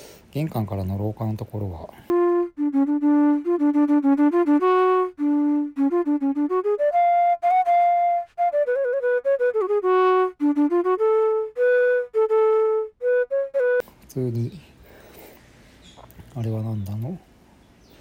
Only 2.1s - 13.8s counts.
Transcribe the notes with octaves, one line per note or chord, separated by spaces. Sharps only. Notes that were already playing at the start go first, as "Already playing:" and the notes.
Already playing: F4
D4
C#4
D4
D4
F4
D4
D4
D4
C#4
D4
F4
D4
F#4
D4
C#4
F4
D4
C#4
D4
F#4
G#4
D5
F5
F5
F#5
F5
F5
D5
B4
C#5
B4
C#5
B4
C#5
B4
A4
F#4
G#4
F#4
D4
D4
F4
F#4
A4
B4
A4
A4
B4
C#5
C#5
B4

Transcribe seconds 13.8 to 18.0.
普通にあれは何だの？